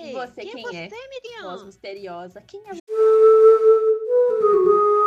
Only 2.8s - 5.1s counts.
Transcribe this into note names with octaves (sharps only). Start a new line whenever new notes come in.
A4
B4
A4
G#4
F#4
G#4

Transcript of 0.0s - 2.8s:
E você, Quem é quem é? você, Miriam? Voz misteriosa. Quem é você?